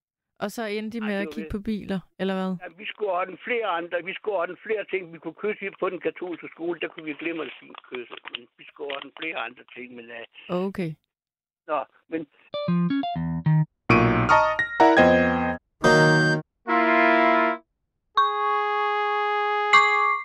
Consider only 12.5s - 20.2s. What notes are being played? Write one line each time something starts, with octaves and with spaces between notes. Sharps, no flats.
D5
F3
C#4
F5
E2
D#3
B1 A#2 C#6 D7 D#7
D#5 A5 A#5 C#6 D#6 F6
A#6
E4 A#4 D5 E5 F#5 A#5
F2 B3 C5 D#5 G5 G#6
D#3 F#3 A#3 D#4 G6
A#3 E4 F4
G#4 C#6
C#6 D6 C7